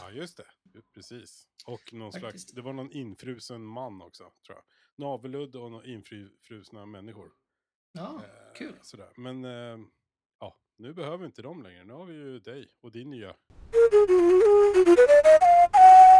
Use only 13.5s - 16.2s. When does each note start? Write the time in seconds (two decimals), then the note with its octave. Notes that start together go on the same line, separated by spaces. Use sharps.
13.74 A#4
13.92 G#4
14.08 F#4
14.19 F4
14.30 F#4
14.41 A#4
14.45 G#4
14.74 F#4
14.86 F4
14.97 B4
15.08 D5
15.24 D#5
15.41 F#5
15.45 F5
15.74 G#5
15.77 F#5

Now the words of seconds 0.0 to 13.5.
Ja, just det. Precis. Och någon slags, det var någon infrusen man också, tror jag. Navelludd och någon infrusna människor. Ja, Eh, kul. Sådär. Men eh, nu behöver vi inte dem längre. Nu har vi ju dig och din nya.